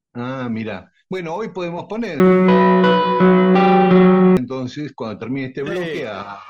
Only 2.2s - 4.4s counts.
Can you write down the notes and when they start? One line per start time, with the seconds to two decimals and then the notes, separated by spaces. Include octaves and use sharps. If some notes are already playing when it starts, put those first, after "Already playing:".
Already playing: F#3
2.48 B4
2.84 B4
3.20 F#3
3.55 G4
3.91 F#3